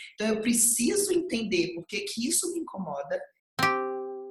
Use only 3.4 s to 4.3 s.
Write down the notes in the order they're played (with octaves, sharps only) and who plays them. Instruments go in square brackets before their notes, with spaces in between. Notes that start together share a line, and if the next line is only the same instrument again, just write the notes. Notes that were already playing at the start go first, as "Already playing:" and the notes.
[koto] C4 G4